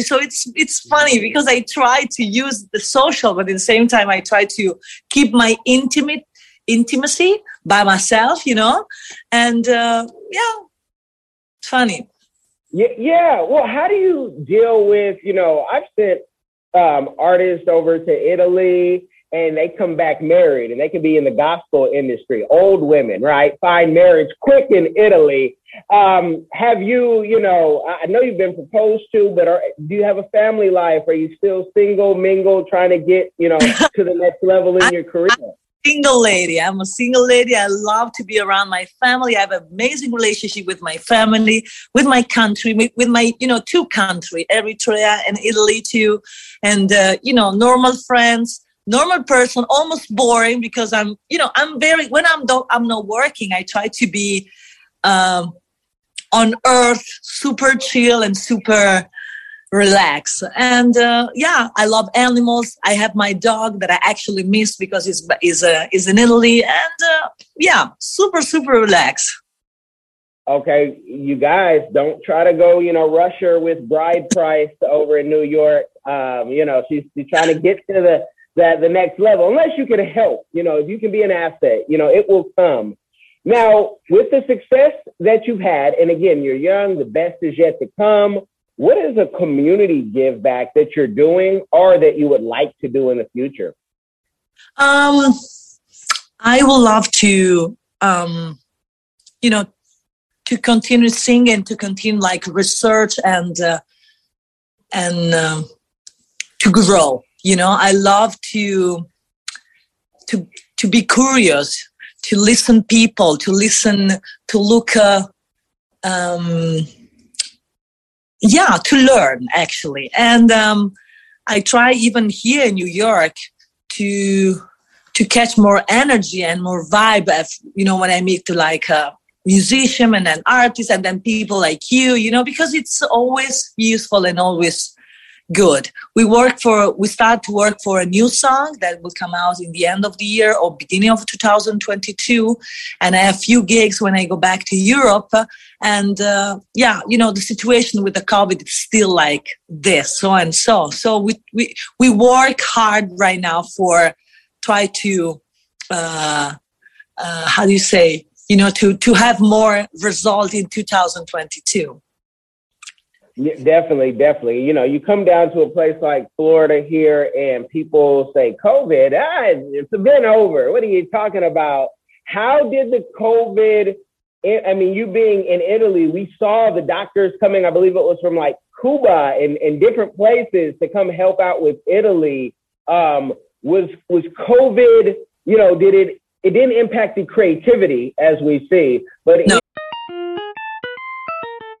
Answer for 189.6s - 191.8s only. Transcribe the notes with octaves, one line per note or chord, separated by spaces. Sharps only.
D#5
A#5
F4
G#4
A5
B4
C6
E5
A#4
A4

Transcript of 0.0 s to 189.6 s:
So it's it's funny because i try to use the social but at the same time i try to keep my intimate intimacy by myself you know? And uh yeah it's funny yeah, yeah. Well, how do you deal with, you know, I've sent um, artists over to Italy and they come back married and they can be in the gospel industry, old women, right? Find marriage quick in Italy. Um, have you, you know, I know you've been proposed to, but are, do you have a family life? Are you still single, mingle, trying to get, you know, to the next level in your career? Single lady. I'm a single lady. I love to be around my family. I have an amazing relationship with my family, with my country, with my, you know, two country, Eritrea and Italy too. And, uh, you know, normal friends, normal person, almost boring because I'm, you know, I'm very, when I'm, do, I'm not working, I try to be, um, on earth, super chill and super, relax. And uh, yeah, I love animals. I have my dog that I actually miss because he's is uh, is in Italy, and uh, yeah, super super relaxed. Okay, you guys don't try to go, you know, rush her with bride price over in New York. Um, you know, she's, she's trying to get to the that the next level. Unless you can help, you know, if you can be an asset, you know, it will come. Now, with the success that you've had, and again, you're young, the best is yet to come what is a community give back that you're doing or that you would like to do in the future? Um, I would love to um, you know, to continue singing, to continue like research and uh, and uh, to grow. You know, I love to to to be curious, to listen people, to listen, to look. Uh, um, yeah, to learn actually, and um, I try even here in New York to to catch more energy and more vibe. As, you know, when I meet to like a musician and an artist, and then people like you, you know, because it's always useful and always good. We work for, we start to work for a new song that will come out in the end of the year or beginning of 2022. And I have few gigs when I go back to Europe. And uh, yeah, you know, the situation with the COVID is still like this, so and so. So we, we, we work hard right now for try to, uh, uh, how do you say, you know, to, to have more result in 2022. Yeah, definitely, definitely. You know, you come down to a place like Florida here, and people say COVID. Ah, it's been over. What are you talking about? How did the COVID? I mean, you being in Italy, we saw the doctors coming. I believe it was from like Cuba and, and different places to come help out with Italy. Um, was was COVID? You know, did it it didn't impact the creativity as we see, but no.